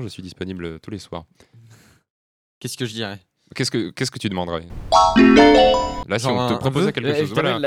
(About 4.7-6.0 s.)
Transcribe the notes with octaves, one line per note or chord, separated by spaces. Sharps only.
E5 F#5 G#5 A#5 C#6 E6
A3 C4 F4 G4
D4 A4 D5 F5 A#5 A6
C5 E5 F#5 F#7
B5